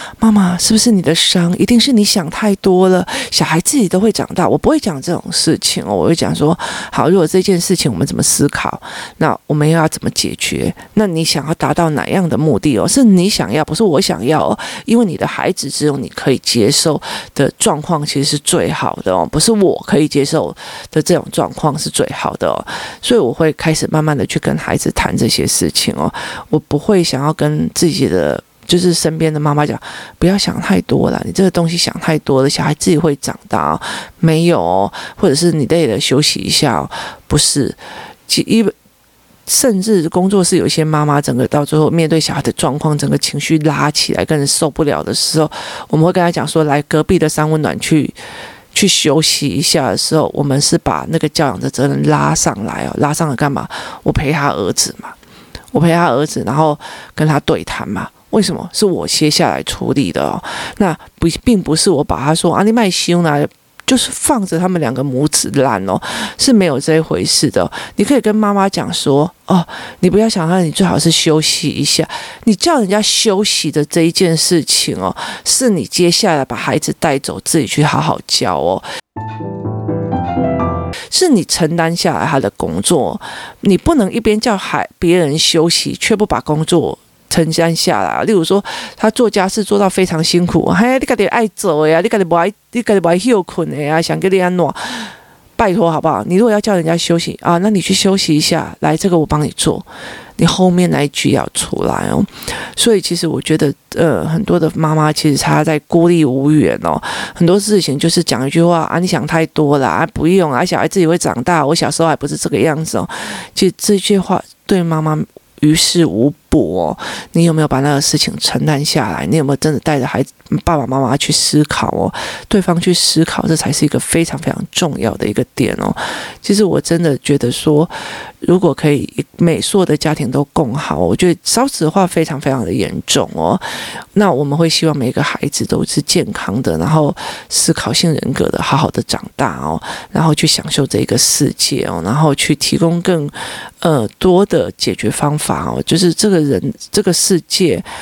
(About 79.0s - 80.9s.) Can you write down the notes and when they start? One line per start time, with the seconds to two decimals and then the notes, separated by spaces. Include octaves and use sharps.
79.16 A2 A5
79.40 E3 G3
79.65 A2
79.88 E3 G3
80.12 F2 G5
80.28 F5
80.36 C3 E3 G3
80.44 E5
80.60 F2 D6